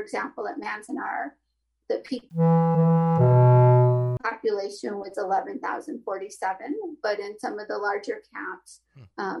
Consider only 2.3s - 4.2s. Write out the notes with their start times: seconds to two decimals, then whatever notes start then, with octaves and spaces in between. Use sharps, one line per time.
2.34 E3
2.76 E3
3.19 B2